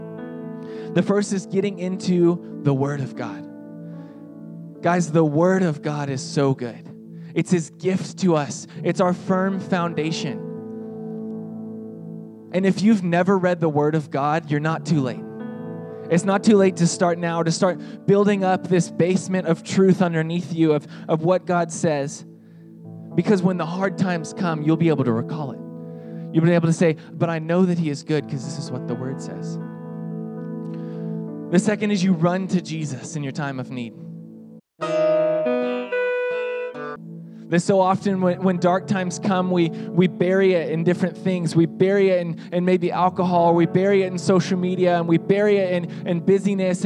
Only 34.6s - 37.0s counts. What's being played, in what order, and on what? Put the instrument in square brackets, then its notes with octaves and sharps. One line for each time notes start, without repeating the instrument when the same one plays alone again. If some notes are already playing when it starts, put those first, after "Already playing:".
[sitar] D#3 F4 D#5 [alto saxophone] E3
[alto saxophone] B3
[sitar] G3
[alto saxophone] B4
[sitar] A3
[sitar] D3 [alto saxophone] B3